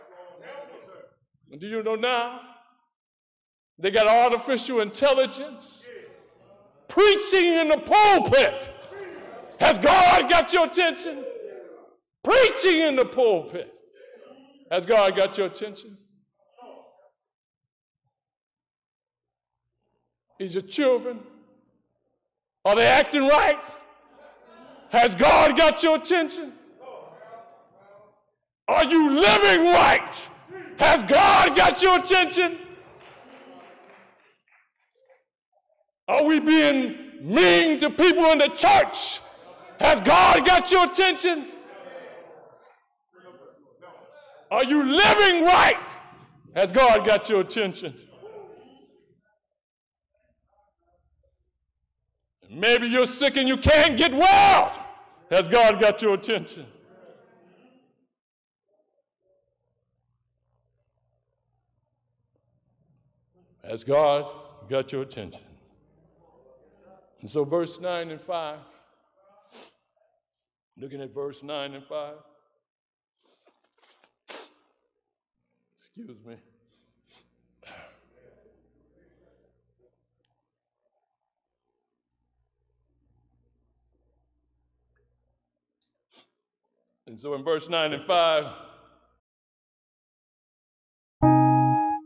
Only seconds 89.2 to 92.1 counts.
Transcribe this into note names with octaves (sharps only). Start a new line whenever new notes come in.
C3 D#4 G#5